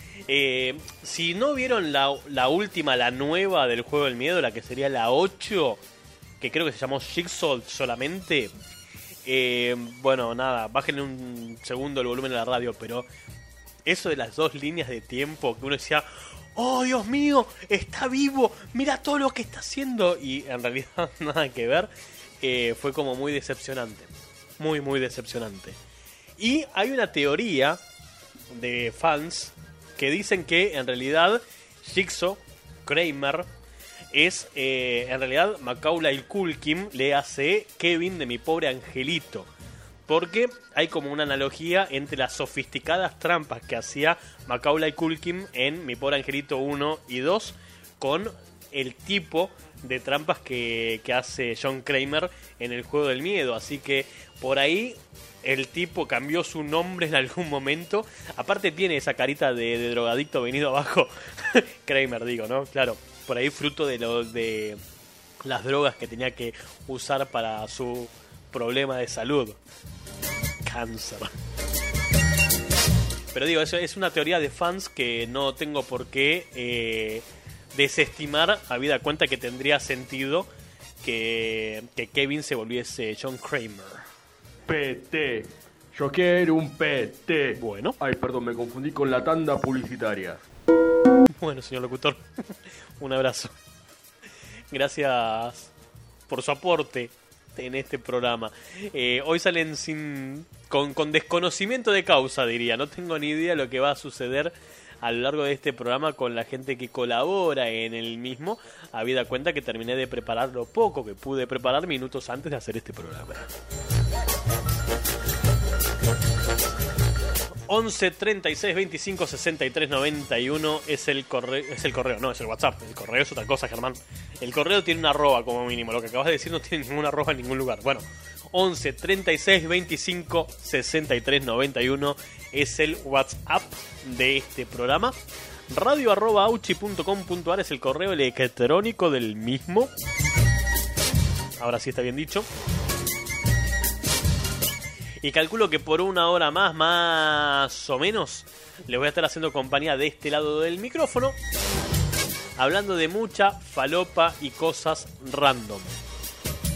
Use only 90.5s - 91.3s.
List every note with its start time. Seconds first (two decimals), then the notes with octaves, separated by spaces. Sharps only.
90.68 E4 B4
91.05 C4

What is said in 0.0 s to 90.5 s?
Eh, si no vieron la, la última, la nueva del juego del miedo, la que sería la 8, que creo que se llamó Jigsaw solamente. Eh, bueno, nada, bájenle un segundo el volumen de la radio, pero eso de las dos líneas de tiempo que uno decía, oh Dios mío, está vivo, mira todo lo que está haciendo, y en realidad nada que ver, eh, fue como muy decepcionante, muy, muy decepcionante. Y hay una teoría de fans que dicen que en realidad Jigsaw, Kramer, es eh, en realidad Macaulay Culkin le hace Kevin de mi pobre angelito. Porque hay como una analogía entre las sofisticadas trampas que hacía Macaulay Culkin en Mi Pobre Angelito 1 y 2 con el tipo de trampas que, que hace John Kramer en el juego del miedo. Así que por ahí el tipo cambió su nombre en algún momento. Aparte tiene esa carita de, de drogadicto venido abajo. Kramer digo, ¿no? Claro, por ahí fruto de, lo, de las drogas que tenía que usar para su problema de salud. Cáncer. Pero digo, eso es una teoría de fans que no tengo por qué eh, desestimar, habida cuenta que tendría sentido que, que Kevin se volviese John Kramer. PT. Yo quiero un PT. Bueno. Ay, perdón, me confundí con la tanda publicitaria.